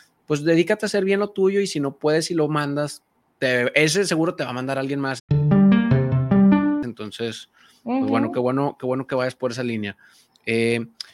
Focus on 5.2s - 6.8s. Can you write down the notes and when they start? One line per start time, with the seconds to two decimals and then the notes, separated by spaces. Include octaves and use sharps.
5.31 D3
5.51 G3
5.72 A#3
5.91 C3
6.12 C3
6.31 G3
6.52 D4